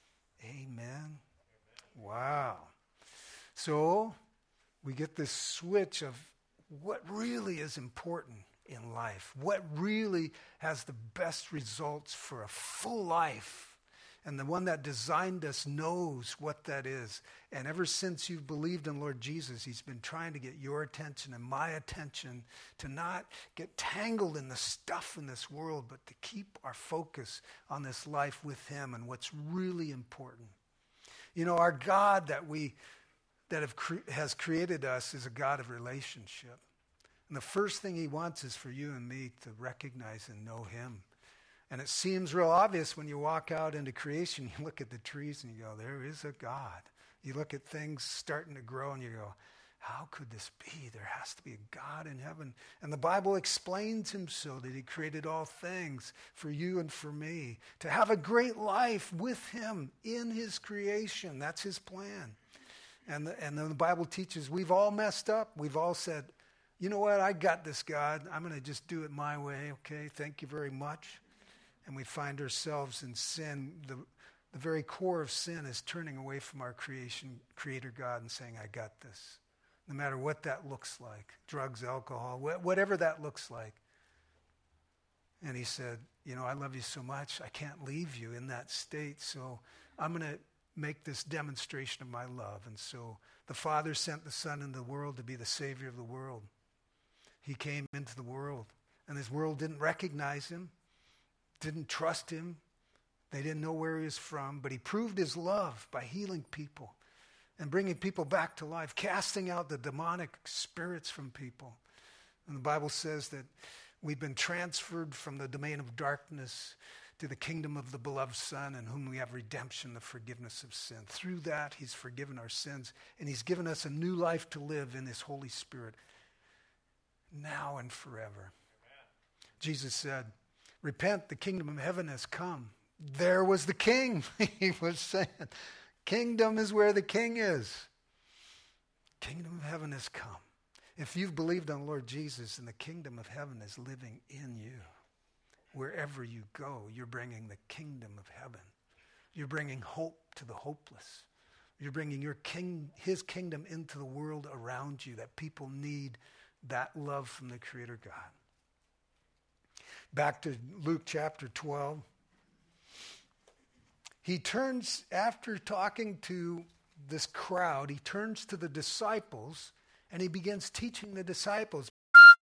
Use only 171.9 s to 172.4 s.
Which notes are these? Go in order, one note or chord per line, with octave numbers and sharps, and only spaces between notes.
F6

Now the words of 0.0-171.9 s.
Amen. Wow. So we get this switch of what really is important in life, what really has the best results for a full life. And the one that designed us knows what that is. And ever since you've believed in Lord Jesus, He's been trying to get your attention and my attention to not get tangled in the stuff in this world, but to keep our focus on this life with Him and what's really important. You know, our God that we that have has created us is a God of relationship. And the first thing he wants is for you and me to recognize and know him. And it seems real obvious when you walk out into creation, you look at the trees and you go, there is a God. You look at things starting to grow and you go, how could this be? There has to be a God in heaven. And the Bible explains him so that he created all things for you and for me to have a great life with him in his creation. That's his plan. And, the, and the Bible teaches we've all messed up. We've all said, you know what? I got this, God. I'm going to just do it my way. Okay, thank you very much. And we find ourselves in sin. The, the very core of sin is turning away from our creation, creator God and saying, I got this. No matter what that looks like drugs, alcohol, whatever that looks like. And he said, You know, I love you so much, I can't leave you in that state. So I'm going to make this demonstration of my love. And so the Father sent the Son into the world to be the Savior of the world. He came into the world, and this world didn't recognize him, didn't trust him. They didn't know where he was from, but he proved his love by healing people and bringing people back to life, casting out the demonic spirits from people. And the Bible says that we've been transferred from the domain of darkness to the kingdom of the beloved Son, in whom we have redemption, the forgiveness of sin. Through that, He's forgiven our sins, and He's given us a new life to live in His Holy Spirit now and forever. Amen. Jesus said, Repent, the kingdom of heaven has come. There was the king. he was saying, Kingdom is where the king is. Kingdom of heaven has come. If you've believed on Lord Jesus, and the kingdom of heaven is living in you. Wherever you go, you're bringing the kingdom of heaven. You're bringing hope to the hopeless. You're bringing your king, his kingdom into the world around you that people need that love from the Creator God. Back to Luke chapter 12. He turns, after talking to this crowd, he turns to the disciples and he begins teaching the disciples.